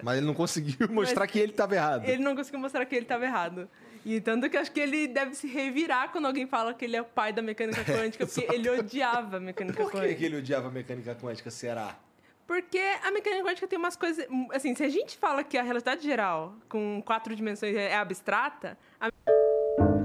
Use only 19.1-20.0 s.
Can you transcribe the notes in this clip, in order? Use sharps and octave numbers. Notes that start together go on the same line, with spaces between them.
A4 D5 E5
G#1 D4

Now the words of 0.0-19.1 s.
Mas ele não conseguiu mostrar que ele estava errado. Ele não conseguiu mostrar que ele estava errado. E tanto que acho que ele deve se revirar quando alguém fala que ele é o pai da mecânica quântica, porque ele odiava a mecânica Por quântica. que ele odiava a mecânica quântica, será? Porque a mecânica quântica tem umas coisas. Assim, se a gente fala que a realidade geral, com quatro dimensões, é abstrata, a